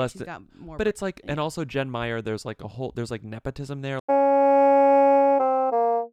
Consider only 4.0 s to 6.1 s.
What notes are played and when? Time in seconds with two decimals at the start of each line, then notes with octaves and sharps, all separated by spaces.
4.09 C#4
5.40 C4
5.72 A#3